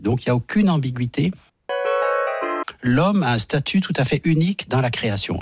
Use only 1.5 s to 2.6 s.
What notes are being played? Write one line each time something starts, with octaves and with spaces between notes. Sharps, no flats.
B4 C#5 F#5 B5
A4 B4 C#5 C#6
C5 D#5 G#5
D#5 E5 G5 D#6
D4 F4 A4 C6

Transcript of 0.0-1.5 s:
Donc il n'y a aucune ambiguïté.